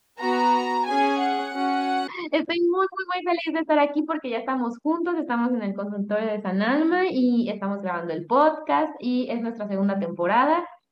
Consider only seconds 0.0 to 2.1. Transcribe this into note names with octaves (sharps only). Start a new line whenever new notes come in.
B3 F#4 A#5
C#4 G#4 G#5
F#5
C#4 F#4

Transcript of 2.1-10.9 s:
estoy muy, muy, muy feliz de estar aquí porque ya estamos juntos, estamos en el consultorio de San Alma y estamos grabando el podcast y es nuestra segunda temporada.